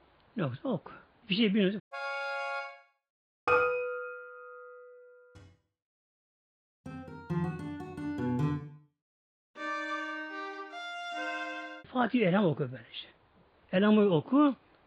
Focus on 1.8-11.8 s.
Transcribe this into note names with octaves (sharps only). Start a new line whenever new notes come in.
C#5 F5 G#5
B4 D#6 F6 D#7
C4
A#4
F3
F#4
D4
F#4
D4
B2
D3
D#4 D5
G4
F5
D#4 C5